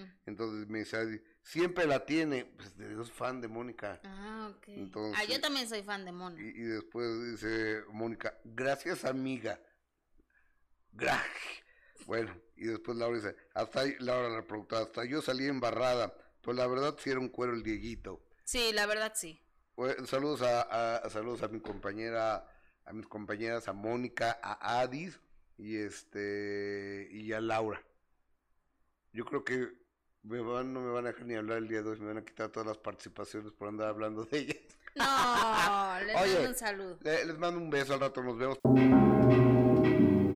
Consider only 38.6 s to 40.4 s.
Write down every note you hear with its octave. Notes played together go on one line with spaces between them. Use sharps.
C3
C#2
B2
B3
D#3
G2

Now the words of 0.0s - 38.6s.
Entonces me dice, siempre la tiene, pues es fan de Mónica. Ah, ok. ah, yo también soy fan de Mónica. Y, después dice Mónica, gracias amiga. Gracias. Bueno, y después Laura dice, hasta ahí, Laura la productora, hasta yo salí embarrada, pues la verdad sí era un cuero el Dieguito. Sí, la verdad sí. Saludos a, saludos a mi compañera, a mis compañeras, a Mónica, a Adis y este y a Laura. Yo creo que me van, no me van a dejar ni hablar el día de hoy, me van a quitar todas las participaciones por andar hablando de ellas. No, les mando un saludo. Les, mando un beso, al rato nos vemos.